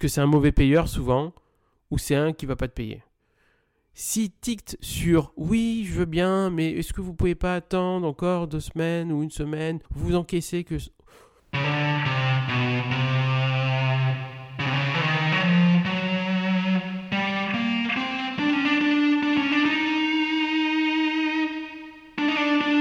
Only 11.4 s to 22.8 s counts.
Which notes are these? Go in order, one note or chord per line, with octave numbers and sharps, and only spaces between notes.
C#3
D3
C3
B2
C3
C#3
C3
C#3
E3
D#3
F#3
F3
F#3
G3
A#3
C4
D4
C#4
D4
D4
D4
C#4
D4
D#4
D4
D#4
D4
D4